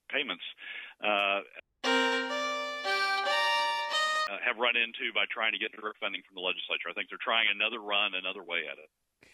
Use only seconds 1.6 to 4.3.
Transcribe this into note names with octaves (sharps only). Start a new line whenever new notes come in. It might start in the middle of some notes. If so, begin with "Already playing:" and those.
C4 A#4
D5
G4 G5
D5 A#5
D#5